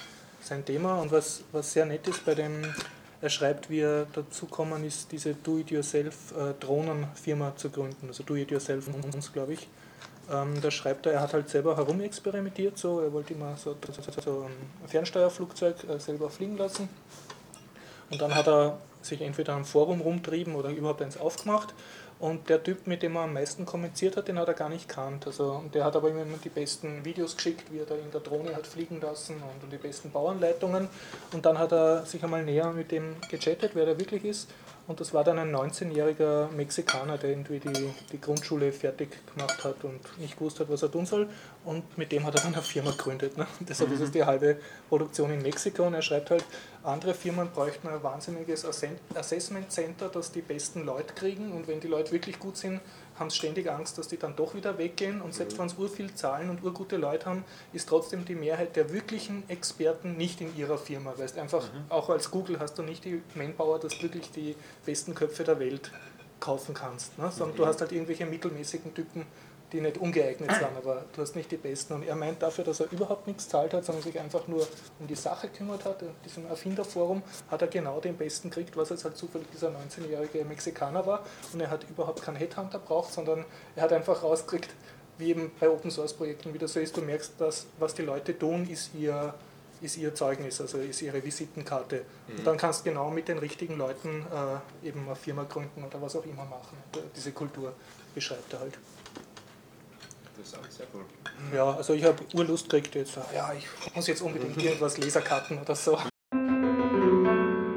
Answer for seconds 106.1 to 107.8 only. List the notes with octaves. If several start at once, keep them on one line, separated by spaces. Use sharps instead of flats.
C4
C4
B3
B3
G3
F#3
G3
A3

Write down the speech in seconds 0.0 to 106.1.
sein Thema. Und was, was sehr nett ist bei dem, er schreibt, wie er dazu kommen ist, diese Do-it-yourself-Drohnenfirma äh, zu gründen, also Do-it-yourself uns, glaube ich. Ähm, da schreibt er, er hat halt selber herumexperimentiert, so, er wollte immer so, so, ein Fernsteuerflugzeug äh, selber fliegen lassen. Und dann hat er sich entweder am Forum rumtrieben oder überhaupt eins aufgemacht. Und der Typ, mit dem er am meisten kommuniziert hat, den hat er gar nicht kannt. Also, der hat aber immer die besten Videos geschickt, wie er da in der Drohne hat fliegen lassen und, und die besten Bauanleitungen. Und dann hat er sich einmal näher mit dem gechattet, wer der wirklich ist. Und das war dann ein 19-jähriger Mexikaner, der irgendwie die, die Grundschule fertig gemacht hat und nicht gewusst hat, was er tun soll. Und mit dem hat er dann eine Firma gegründet. Ne? Deshalb ist es die halbe Produktion in Mexiko. Und er schreibt halt, andere Firmen bräuchten ein wahnsinniges Assessment Center, das die besten Leute kriegen. Und wenn die Leute wirklich gut sind, haben ständig Angst, dass die dann doch wieder weggehen und selbst wenn es urviel zahlen und urgute Leute haben, ist trotzdem die Mehrheit der wirklichen Experten nicht in ihrer Firma. Weißt einfach, mhm. auch als Google hast du nicht die Manpower, dass du wirklich die besten Köpfe der Welt kaufen kannst, ne? sondern mhm. du hast halt irgendwelche mittelmäßigen Typen, die nicht ungeeignet sind, aber du hast nicht die besten. Und er meint dafür, dass er überhaupt nichts zahlt hat, sondern sich einfach nur um die Sache kümmert hat. In diesem Erfinderforum hat er genau den besten gekriegt, was jetzt halt zufällig dieser 19-jährige Mexikaner war. Und er hat überhaupt keinen Headhunter braucht, sondern er hat einfach rausgekriegt, wie eben bei Open Source Projekten wieder so ist, du merkst, dass was die Leute tun, ist ihr, ist ihr Zeugnis, also ist ihre Visitenkarte. Mhm. Und dann kannst du genau mit den richtigen Leuten äh, eben eine Firma gründen oder was auch immer machen. Diese Kultur beschreibt er halt interessant, sehr cool. Ja, also ich habe Urlust gekriegt jetzt. Ja, ich muss jetzt unbedingt irgendwas Laserkarten oder so.